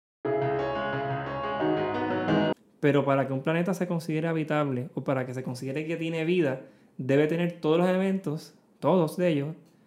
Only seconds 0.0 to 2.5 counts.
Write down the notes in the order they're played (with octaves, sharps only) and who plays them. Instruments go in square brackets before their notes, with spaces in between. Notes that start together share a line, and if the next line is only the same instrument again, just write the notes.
[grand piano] C#3 [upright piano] E4 G#4
[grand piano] C#2
C#4
G#3
C#3
C#2
C#4
G#3
[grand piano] D#3 [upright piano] D#4 F#4
[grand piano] G#2
B3
F#3
[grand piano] D#3 [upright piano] E3 G#3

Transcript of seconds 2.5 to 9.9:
Pero para que un planeta se considere habitable o para que se considere que tiene vida, debe tener todos los elementos, todos de ellos,